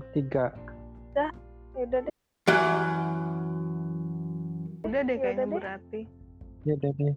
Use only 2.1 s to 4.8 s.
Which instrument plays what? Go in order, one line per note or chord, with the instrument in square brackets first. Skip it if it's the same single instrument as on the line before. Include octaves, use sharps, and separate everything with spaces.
[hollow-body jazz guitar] F#2 E3 F#5